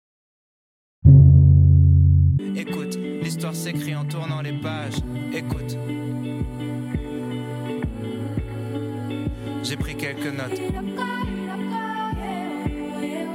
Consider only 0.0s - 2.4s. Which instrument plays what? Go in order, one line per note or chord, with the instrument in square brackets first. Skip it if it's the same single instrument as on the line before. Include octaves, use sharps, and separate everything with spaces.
[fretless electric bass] F2 C#3 A#3 C4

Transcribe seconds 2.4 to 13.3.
Écoute, l'histoire s'écrit en tournant les pages. Écoute. J'ai pris quelques notes.